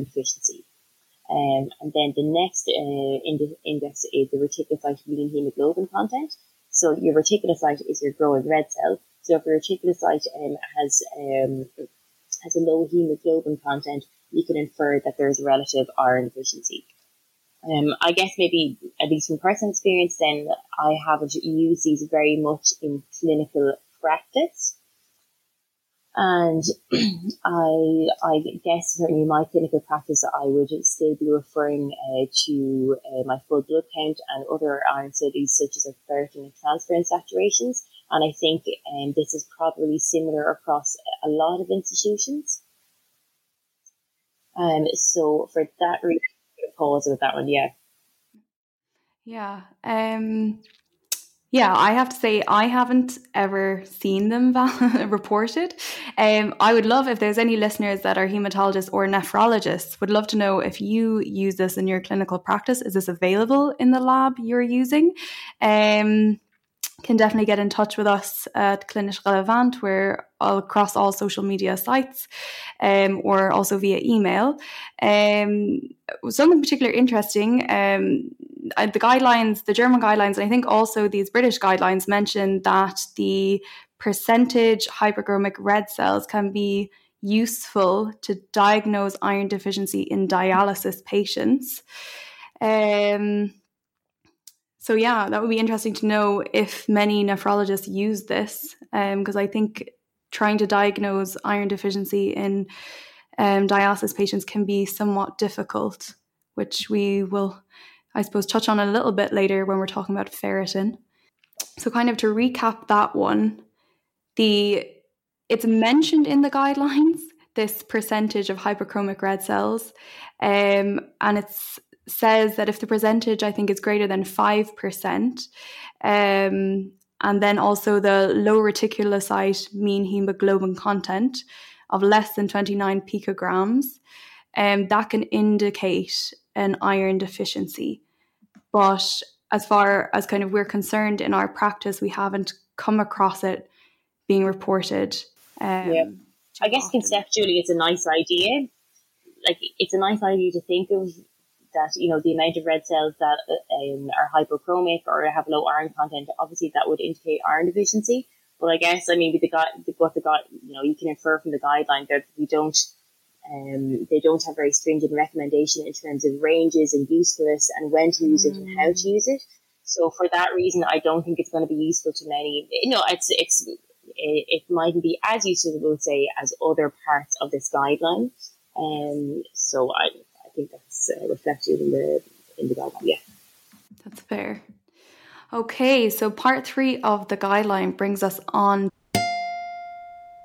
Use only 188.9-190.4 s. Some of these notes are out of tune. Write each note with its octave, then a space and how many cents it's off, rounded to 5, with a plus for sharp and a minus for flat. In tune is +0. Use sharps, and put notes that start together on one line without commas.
F5 +5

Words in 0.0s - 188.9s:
deficiency. Um, and then the next uh, index is the reticulocyte mean hemoglobin content. So your reticulocyte is your growing red cell, so if your reticulocyte um, has um, has a low hemoglobin content, you can infer that there is a relative iron deficiency. Um, I guess maybe at least from personal experience, then I haven't used these very much in clinical practice. And I, I guess certainly in my clinical practice, I would still be referring uh, to uh, my full blood count and other iron studies such as ferritin and transferrin saturations and I think um, this is probably similar across a lot of institutions. Um, so for that reason, pause with that one, yeah. Yeah. Um, yeah, I have to say I haven't ever seen them reported. Um, I would love if there's any listeners that are hematologists or nephrologists. Would love to know if you use this in your clinical practice. Is this available in the lab you're using? Um, can definitely get in touch with us at Klinisch Relevant. We're all across all social media sites um, or also via email. Um, something particularly interesting, um, the guidelines, the German guidelines, and I think also these British guidelines mentioned that the percentage hypochromic red cells can be useful to diagnose iron deficiency in dialysis patients. Um, so yeah, that would be interesting to know if many nephrologists use this, because um, I think trying to diagnose iron deficiency in um, dialysis patients can be somewhat difficult, which we will, I suppose, touch on a little bit later when we're talking about ferritin. So, kind of to recap that one, the it's mentioned in the guidelines this percentage of hypochromic red cells, um, and it's says that if the percentage I think is greater than 5%, um, and then also the low reticulocyte mean hemoglobin content of less than 29 picograms, um, that can indicate an iron deficiency. But as far as kind of we're concerned in our practice, we haven't come across it being reported. Um, yeah. I guess often. conceptually it's a nice idea. Like it's a nice idea to think of that you know the amount of red cells that um, are hypochromic or have low iron content, obviously that would indicate iron deficiency. But I guess I mean with the what the guy, you know, you can infer from the guideline that we don't, um, they don't have very stringent recommendation in terms of ranges and usefulness and when to use mm. it and how to use it. So for that reason, I don't think it's going to be useful to many. No, it's it's it, it mightn't be as useful, we'll say, as other parts of this guideline. Um, so I think that's uh, reflected in the in the guideline. Yeah, that's fair. Okay, so part three of the guideline brings us on